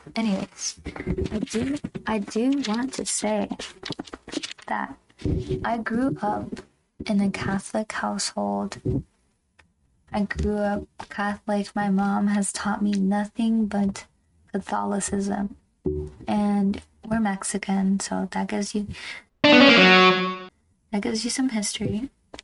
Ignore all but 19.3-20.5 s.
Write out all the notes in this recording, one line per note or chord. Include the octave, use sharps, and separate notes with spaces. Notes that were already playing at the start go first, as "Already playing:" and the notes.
D4
B3
C#4
A#3
F#3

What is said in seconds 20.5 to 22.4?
that gives you some history